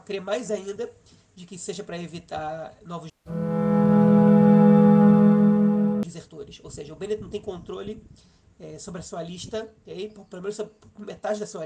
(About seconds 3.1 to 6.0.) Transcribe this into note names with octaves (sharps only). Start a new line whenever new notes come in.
E3 G#3